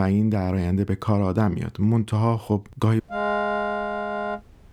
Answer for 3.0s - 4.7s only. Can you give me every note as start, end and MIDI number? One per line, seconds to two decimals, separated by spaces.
3.10 4.34 56
3.10 4.34 77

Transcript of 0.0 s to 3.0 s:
این در آینده به کار آدم میاد. منتها خب گاهی